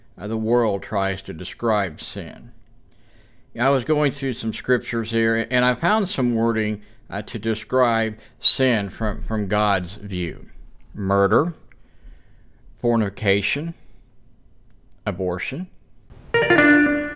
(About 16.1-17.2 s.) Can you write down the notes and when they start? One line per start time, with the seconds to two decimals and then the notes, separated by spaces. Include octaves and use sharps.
16.34 A#4
16.42 D5
16.50 F4
16.58 D4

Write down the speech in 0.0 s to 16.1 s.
uh, the world tries to describe sin. I was going through some scriptures here, and I found some wording uh, to describe sin from, from God's view. Murder, fornication, abortion,